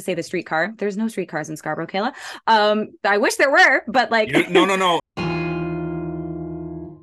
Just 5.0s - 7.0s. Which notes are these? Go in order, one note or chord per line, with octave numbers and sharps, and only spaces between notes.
D#2 E3 F4 G#5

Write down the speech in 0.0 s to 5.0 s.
say the streetcar. There's no streetcars in Scarborough, Kaila. Um, I wish there were, but like, You- no, no, no,